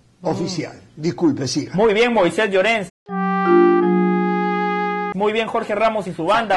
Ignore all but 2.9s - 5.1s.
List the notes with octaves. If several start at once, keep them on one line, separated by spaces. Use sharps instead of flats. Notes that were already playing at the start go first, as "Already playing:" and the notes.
F#3 G4
A#3 D4 F4
F#3 G#4